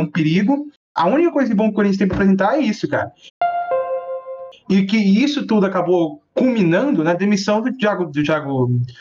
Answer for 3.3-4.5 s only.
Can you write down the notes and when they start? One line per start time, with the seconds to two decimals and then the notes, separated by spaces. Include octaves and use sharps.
3.41 F5
3.71 C5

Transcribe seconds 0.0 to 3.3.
um perigo. A única coisa que o Corinthians tem pra apresentar é isso, cara.